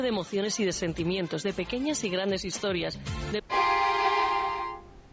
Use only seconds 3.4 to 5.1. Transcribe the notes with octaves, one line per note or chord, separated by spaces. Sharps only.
F4 G4 G#4 A#5 C6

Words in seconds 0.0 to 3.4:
de emociones y de sentimientos, de pequeñas y grandes historias, de